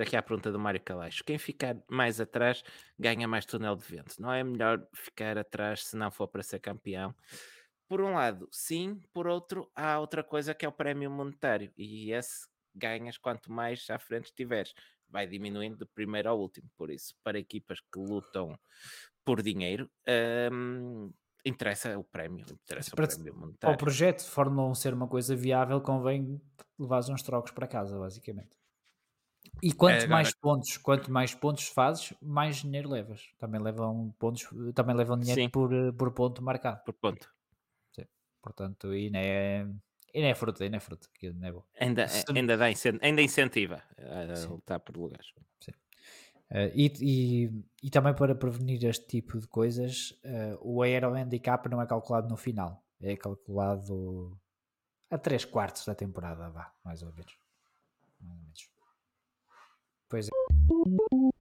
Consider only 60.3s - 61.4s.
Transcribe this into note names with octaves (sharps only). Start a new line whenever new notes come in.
C5
D2
E4
F#3
A4
C4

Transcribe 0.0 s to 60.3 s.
aqui à pergunta do Mário Calaixo. Quem ficar mais atrás ganha mais túnel de vento. Não é melhor ficar atrás se não for para ser campeão? Por um lado, sim. Por outro, há outra coisa que é o prémio monetário. E esse ganhas quanto mais à frente estiveres. Vai diminuindo de primeiro ao último. Por isso, para equipas que lutam por dinheiro, hum, interessa o prémio. Interessa o Para- prémio o monetário. projeto de Fórmula 1 ser uma coisa viável, convém levar uns trocos para casa, basicamente. E quanto É, agora- mais pontos, quanto mais pontos fazes, mais dinheiro levas. Também levam pontos, também levam dinheiro Sim. por, por ponto marcado. Por ponto. Portanto, e não é, e não é fruta, e não é fruta, aquilo não é bom. Ainda, Se- ainda, dá ainda incentiva a Sim. lutar por lugares. Uh, e, e, e também para prevenir este tipo de coisas, uh, o Aero Handicap não é calculado no final, é calculado a 3 quartos da temporada, vá, mais ou menos. Mais ou menos. Depois